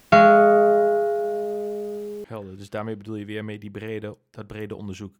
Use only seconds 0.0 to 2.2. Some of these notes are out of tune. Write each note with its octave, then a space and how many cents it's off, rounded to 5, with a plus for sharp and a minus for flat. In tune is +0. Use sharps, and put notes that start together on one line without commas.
G#3 +0 F5 -30 C#6 +0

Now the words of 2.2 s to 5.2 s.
Helder. Dus daarmee bedoel je weer mee die brede, dat brede onderzoek.